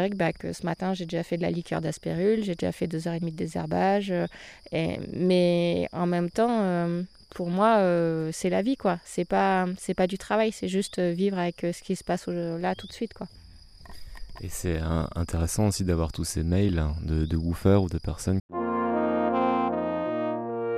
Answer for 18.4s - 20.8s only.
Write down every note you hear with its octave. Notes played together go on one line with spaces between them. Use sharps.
F2 F3 A#3 F4
D#4
C4
D#4
A#2 A#3
A#4